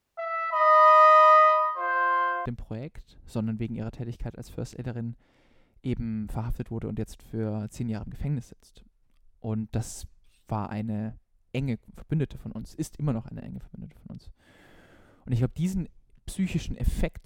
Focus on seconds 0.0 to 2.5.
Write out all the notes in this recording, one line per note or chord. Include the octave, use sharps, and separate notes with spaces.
E5
D#5 B5
F4 C5